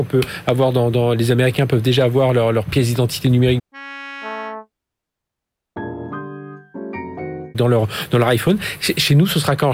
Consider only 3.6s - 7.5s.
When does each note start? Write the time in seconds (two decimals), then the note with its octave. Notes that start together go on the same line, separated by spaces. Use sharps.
3.74 C#4
4.23 A3
5.76 E1 A#2 G#3 E4 A5 G#6
6.11 D3 G3 C6 D#6 G6
6.74 G3 A3 C#4 F4
6.93 F1 F#3 A#5 A#6 C#7 D7
7.16 F1 D#3 F#4 C5 C#7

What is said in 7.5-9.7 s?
dans leur dans leur iPhone. Chez, chez nous, ce sera quand?